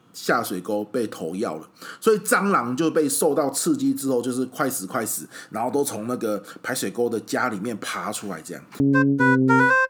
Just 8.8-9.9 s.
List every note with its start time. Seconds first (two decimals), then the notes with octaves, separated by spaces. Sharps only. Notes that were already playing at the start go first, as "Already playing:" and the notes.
Already playing: C#3
8.94 C5
9.19 C3 B4
9.49 A#4
9.59 B4
9.69 C5